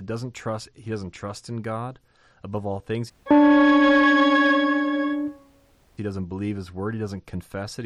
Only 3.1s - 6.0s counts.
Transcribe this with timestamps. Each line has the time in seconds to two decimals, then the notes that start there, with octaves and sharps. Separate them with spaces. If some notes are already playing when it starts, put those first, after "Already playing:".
3.31 C#4 D4 C#5 G#6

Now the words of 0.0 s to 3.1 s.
It doesn't trust. He doesn't trust in God above all things.